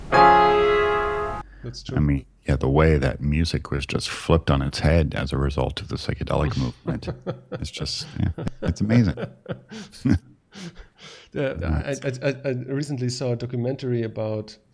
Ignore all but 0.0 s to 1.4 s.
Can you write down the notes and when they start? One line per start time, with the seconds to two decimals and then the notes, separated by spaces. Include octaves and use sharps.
0.12 C#3 F3 G#4 E5 G#5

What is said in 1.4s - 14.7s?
That's true. I mean, yeah, the way that music was just flipped on its head as a result of the psychedelic movement. It's just, yeah, it's amazing. I, I, I, recently saw a documentary about